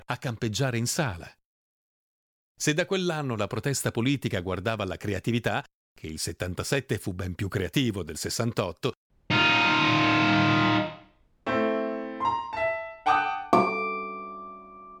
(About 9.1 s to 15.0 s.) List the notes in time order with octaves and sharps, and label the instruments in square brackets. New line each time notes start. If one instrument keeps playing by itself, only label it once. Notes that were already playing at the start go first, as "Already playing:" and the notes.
[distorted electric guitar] D#4 F4
[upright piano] A3 C4 E4
A#5 C6
E5 A5
F#5 G5 A5 D6 D#6 F#6
[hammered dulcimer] D6